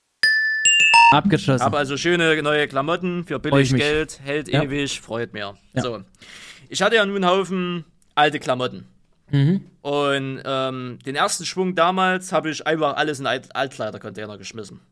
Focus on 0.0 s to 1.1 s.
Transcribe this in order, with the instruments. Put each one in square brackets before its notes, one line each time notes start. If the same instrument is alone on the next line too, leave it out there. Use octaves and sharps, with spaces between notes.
[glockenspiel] A6
F7
E7
A#5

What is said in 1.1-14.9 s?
Abgeschlossen. Habe also schöne neue Klamotten für billig. Geld, hält Ja. ewig, freut mir. Ja. So. Ich hatte ja nun einen Haufen alte Klamotten. Mhm. Und ähm, den ersten Schwung damals habe ich einfach alles in Alt Altkleidercontainer geschmissen.